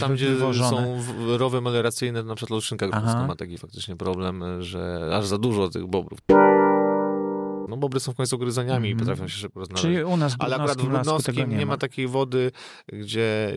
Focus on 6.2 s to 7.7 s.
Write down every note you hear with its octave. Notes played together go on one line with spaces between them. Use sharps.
G3 D4 G4 A#4 B4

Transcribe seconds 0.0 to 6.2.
tam, gdzie wywożone. są rowy melioracyjne, na przykład Luszynka Górska ma taki faktycznie problem, że aż za dużo tych bobrów.